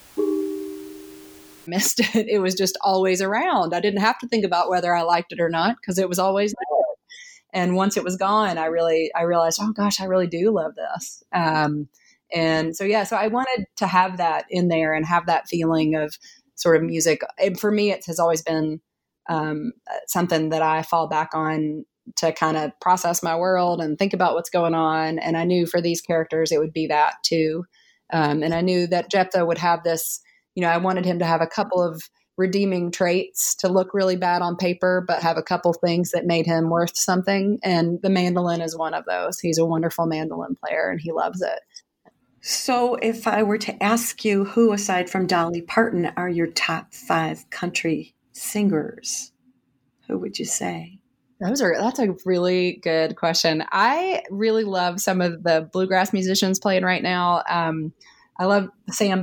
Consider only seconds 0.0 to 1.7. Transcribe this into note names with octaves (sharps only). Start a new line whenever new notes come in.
D#4 G4 G#4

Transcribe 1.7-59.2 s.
missed it. It was just always around. I didn't have to think about whether I liked it or not because it was always there. And once it was gone, I really, I realized, oh gosh, I really do love this. Um, and so, yeah, so I wanted to have that in there and have that feeling of sort of music. And for me, it has always been um, something that I fall back on to kind of process my world and think about what's going on. And I knew for these characters, it would be that too. Um, and I knew that Jephthah would have this, you know, I wanted him to have a couple of redeeming traits to look really bad on paper, but have a couple things that made him worth something. And the mandolin is one of those. He's a wonderful mandolin player and he loves it. So, if I were to ask you who, aside from Dolly Parton, are your top five country singers, who would you say? Those are that's a really good question. I really love some of the bluegrass musicians playing right now. Um, I love Sam